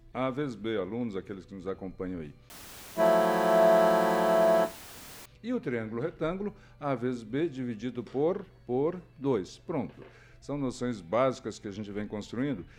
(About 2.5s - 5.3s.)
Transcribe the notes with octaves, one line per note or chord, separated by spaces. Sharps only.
F3 F#3 A3 E4